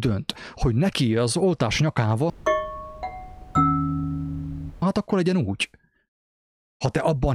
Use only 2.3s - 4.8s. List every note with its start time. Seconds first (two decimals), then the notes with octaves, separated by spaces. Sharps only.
2.46 G4 D#5 C#6
3.03 F#5
3.55 E2 D#3 C#4 F#5 E6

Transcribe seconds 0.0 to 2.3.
dönt, hogy neki az oltás nyakával,